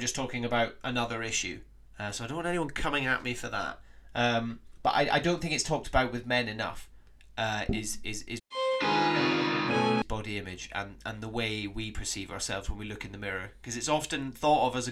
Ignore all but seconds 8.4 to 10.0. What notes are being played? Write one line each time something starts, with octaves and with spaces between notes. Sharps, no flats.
C5 C6
D#3 G#3 D4 F4 B4 G#5
C#2 C3 C#4 D5
B2 A3 C#4 B4 G#5 D#7